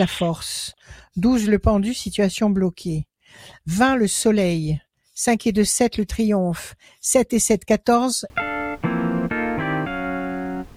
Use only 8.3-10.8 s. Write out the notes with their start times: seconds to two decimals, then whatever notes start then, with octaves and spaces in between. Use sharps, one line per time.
8.38 D4 A4 F5
8.84 E3 F3 A#3 C4 E4
9.31 A#3 D#4 F4 A4
9.57 D#3 C4 E4 G4 D5
9.86 F#3 C#4 F5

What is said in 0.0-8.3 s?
La force. 12. Le pendu, situation bloquée. 20. Le soleil. 5 et 2, 7. Le triomphe. 7 et 7, 14.